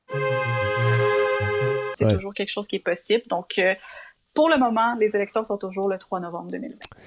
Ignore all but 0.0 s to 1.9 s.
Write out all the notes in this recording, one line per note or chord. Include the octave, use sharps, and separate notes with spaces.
C#3 G#4 C5
C3
A#2
G#2
A#2
G#2
C3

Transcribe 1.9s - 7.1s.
C'est Ouais. toujours quelque chose qui est possible. Donc, pour le moment, les élections sont toujours le 3 novembre 2020.